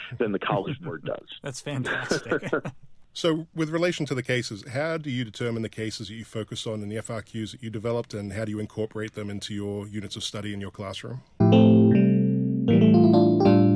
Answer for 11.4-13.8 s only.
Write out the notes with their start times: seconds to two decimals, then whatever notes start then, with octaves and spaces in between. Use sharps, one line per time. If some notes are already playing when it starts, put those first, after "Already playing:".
Already playing: A2 F3 E4 G4
11.52 A3 C4
11.91 C3 G3
12.68 A2 E3 G3 A#3
12.81 A3
12.94 F4
13.04 E4
13.13 D4 F4
13.40 G4
13.45 A2 G3 D4 F4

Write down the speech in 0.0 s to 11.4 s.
than the College Board does. That's fantastic. so, with relation to the cases, how do you determine the cases that you focus on in the FRQs that you developed, and how do you incorporate them into your units of study in your classroom?